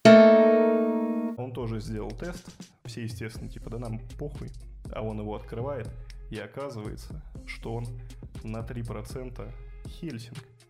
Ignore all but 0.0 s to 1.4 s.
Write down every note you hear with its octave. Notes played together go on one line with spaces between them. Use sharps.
A3 A#3 D#4 A4 A#4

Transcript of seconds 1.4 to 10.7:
он тоже сделал тест. Все, естественно, типа, да нам похуй. А он его открывает, и оказывается, что он на 3% Хельсинг.